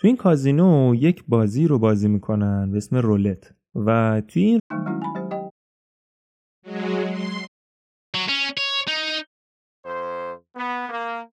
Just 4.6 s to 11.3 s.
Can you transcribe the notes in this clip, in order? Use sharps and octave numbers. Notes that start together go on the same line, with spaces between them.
D#3 F#3 G3 A3 D#4
F#3 G#3 C#4 E4 F#4
G#5 B5
F#3 G#3 G4 C5
G4 D#5 G5
F#3 G#3
C6
F#3
C#4
C#5
D#4
F2 C5
B3
A#3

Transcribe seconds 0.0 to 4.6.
تو این کازینو یک بازی رو بازی می‌کنن به اسم رولت. و توی این